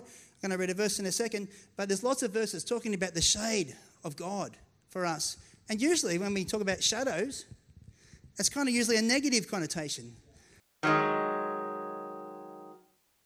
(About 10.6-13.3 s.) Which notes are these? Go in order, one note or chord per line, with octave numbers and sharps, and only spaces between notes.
D#3 F#3 G#3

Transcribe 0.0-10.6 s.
I'm going to read a verse in a second, but there's lots of verses talking about the shade of God for us. And usually when we talk about shadows, it's kind of usually a negative connotation.